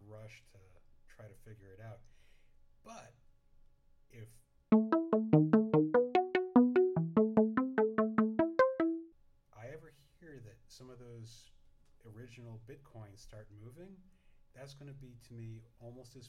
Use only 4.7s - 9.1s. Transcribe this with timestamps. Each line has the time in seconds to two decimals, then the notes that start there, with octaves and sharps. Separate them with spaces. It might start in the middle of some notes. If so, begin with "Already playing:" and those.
4.72 A3
4.92 E4
5.13 A3
5.33 D#3
5.53 A3
5.74 D#3
5.94 B3
6.15 F#4
6.35 F#4
6.56 B3
6.76 F#4
6.96 E3
7.17 A3
7.37 A3
7.57 C4
7.78 A3
7.98 A3
8.18 A3
8.39 E4
8.59 C5
8.80 E4